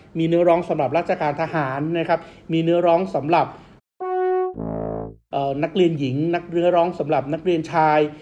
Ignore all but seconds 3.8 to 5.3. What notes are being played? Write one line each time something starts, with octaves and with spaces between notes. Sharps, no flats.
F#4
A1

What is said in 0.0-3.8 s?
มีเนื้อร้องสำหรับราชการทหารนะครับมีเนื้อร้องสำหรับ